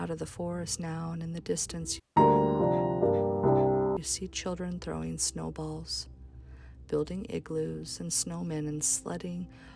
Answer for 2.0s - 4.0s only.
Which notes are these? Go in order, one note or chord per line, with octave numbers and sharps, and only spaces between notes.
D2 D3 G3 A#3 D4 A#5
C3 F3 D4
G2 G3 A#3 D4
C2 C3 G3 D4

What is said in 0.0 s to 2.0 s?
out of the forest now, and in the distance